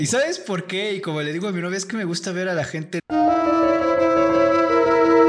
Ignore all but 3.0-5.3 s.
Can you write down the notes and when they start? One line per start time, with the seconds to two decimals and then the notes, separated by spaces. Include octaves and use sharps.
3.10 D#4 F5
3.28 E4 E5
3.46 D5
3.63 C#5
3.81 C5
3.98 E4 C5
4.17 C#5
4.29 C5
4.34 C#5
4.69 A#4
4.86 A#4
5.05 A#4